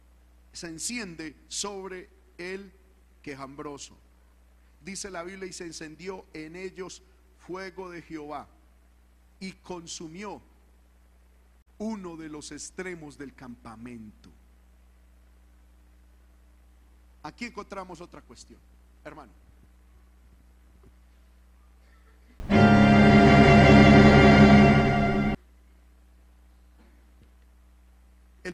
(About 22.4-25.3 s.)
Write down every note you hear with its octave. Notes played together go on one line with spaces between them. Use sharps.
D2 G#2 C#3 G#3 G4 F5